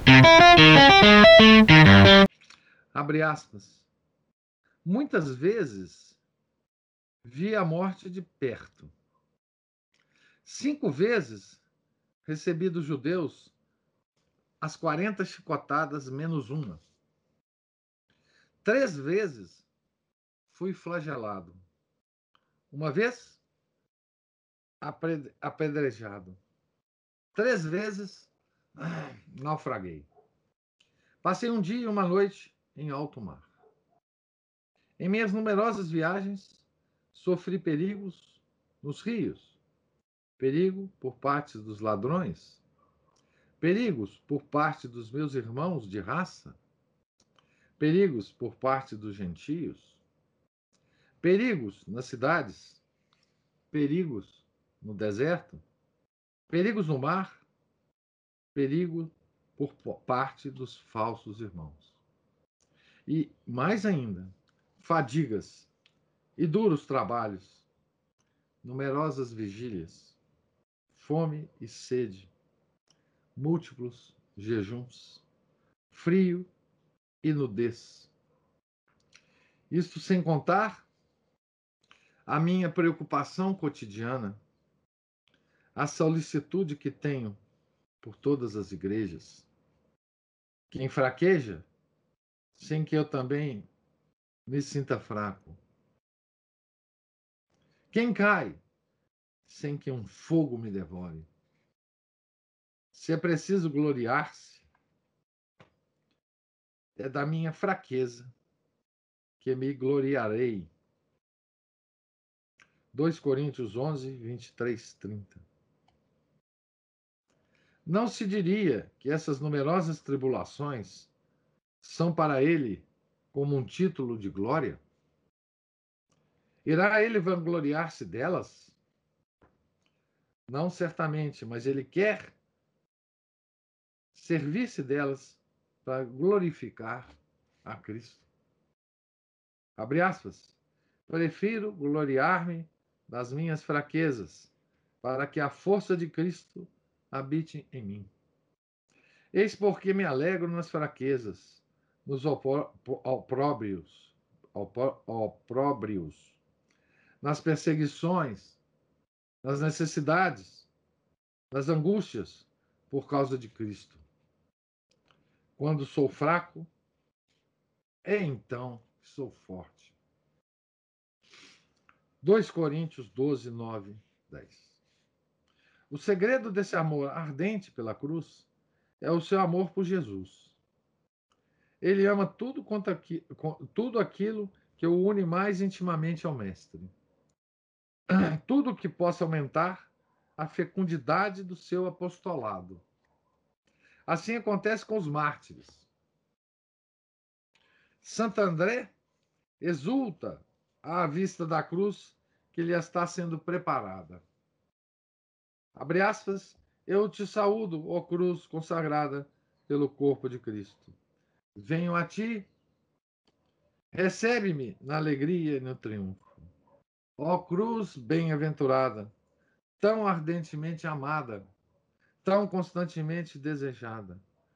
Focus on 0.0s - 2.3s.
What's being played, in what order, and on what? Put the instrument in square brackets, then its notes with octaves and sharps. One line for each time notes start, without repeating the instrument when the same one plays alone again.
[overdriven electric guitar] C3
E4
F4
D#3
C#4
G4
G#3
E5
A3
D#3
G2
G3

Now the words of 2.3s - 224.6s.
Abre aspas. Muitas vezes vi a morte de perto. Cinco vezes recebi dos judeus as 40 chicotadas menos uma. Três vezes fui flagelado. Uma vez apedrejado. Três vezes naufraguei. Passei um dia e uma noite em alto mar. Em minhas numerosas viagens, sofri perigos nos rios, perigo por parte dos ladrões, perigos por parte dos meus irmãos de raça, perigos por parte dos gentios, perigos nas cidades, perigos no deserto, perigos no mar, perigo por parte dos falsos irmãos. E mais ainda, fadigas e duros trabalhos, numerosas vigílias, fome e sede, múltiplos jejuns, frio e nudez. Isto sem contar a minha preocupação cotidiana, a solicitude que tenho por todas as igrejas. Quem fraqueja, sem que eu também me sinta fraco. Quem cai, sem que um fogo me devore. Se é preciso gloriar-se, é da minha fraqueza que me gloriarei. 2 Coríntios 11, 23, 30. Não se diria que essas numerosas tribulações são para ele como um título de glória? Irá ele vangloriar-se delas? Não certamente, mas ele quer servir-se delas para glorificar a Cristo. Abre aspas. Prefiro gloriar-me das minhas fraquezas, para que a força de Cristo habite em mim. Eis porque me alegro nas fraquezas, nos opróbrios, opróbrios, nas perseguições, nas necessidades, nas angústias, por causa de Cristo. Quando sou fraco, é então que sou forte. 2 Coríntios 12, 9, 10. O segredo desse amor ardente pela cruz é o seu amor por Jesus. Ele ama tudo, quanto aqui, tudo aquilo que o une mais intimamente ao Mestre. Tudo que possa aumentar a fecundidade do seu apostolado Assim acontece com os mártires. Santo André exulta à vista da cruz que lhe está sendo preparada. Abre aspas, eu te saúdo, ó cruz consagrada pelo corpo de Cristo. Venho a ti, recebe-me na alegria e no triunfo. Ó cruz bem-aventurada, tão ardentemente amada, tão constantemente desejada.